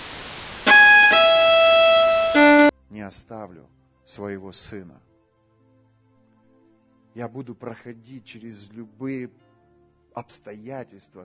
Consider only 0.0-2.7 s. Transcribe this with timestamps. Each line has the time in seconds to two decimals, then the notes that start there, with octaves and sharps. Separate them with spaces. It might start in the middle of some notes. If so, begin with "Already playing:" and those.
0.66 G#5
1.12 E5
2.34 D4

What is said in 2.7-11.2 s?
не оставлю своего сына. Я буду проходить через любые обстоятельства,